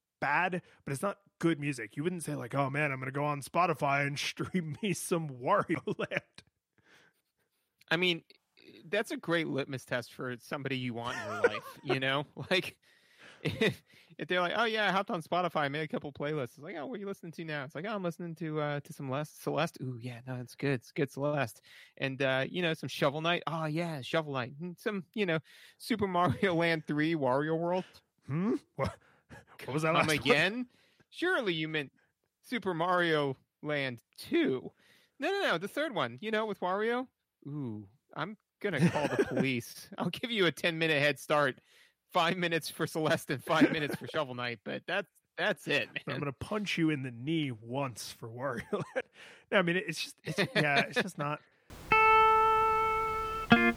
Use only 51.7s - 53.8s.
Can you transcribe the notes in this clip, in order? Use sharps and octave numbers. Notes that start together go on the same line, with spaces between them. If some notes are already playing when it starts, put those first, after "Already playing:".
A4
A#3 F4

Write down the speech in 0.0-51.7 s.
bad, but it's not good music. You wouldn't say like, "Oh man, I'm going to go on Spotify and stream me some Wario Land." I mean, that's a great litmus test for somebody you want in your life, you know? Like if, if they're like, "Oh yeah, I hopped on Spotify, I made a couple playlists." It's like, "Oh, what are you listening to now?" It's like, "Oh, I'm listening to uh to some Les- Celeste." Ooh, yeah, no, it's good. It's good Celeste. And uh, you know, some Shovel Knight. Oh yeah, Shovel Knight. And Some, you know, Super Mario Land 3 Wario World. Hmm? What, what was that Come last one? again? Surely you meant Super Mario Land 2. No, no, no, the third one, you know, with Wario. Ooh, I'm to call the police. I'll give you a 10 minute head start. five minutes for Celeste and five minutes for Shovel Knight, but that's that's it, man. I'm gonna punch you in the knee once for Wario no, I mean it's just it's, yeah, it's just not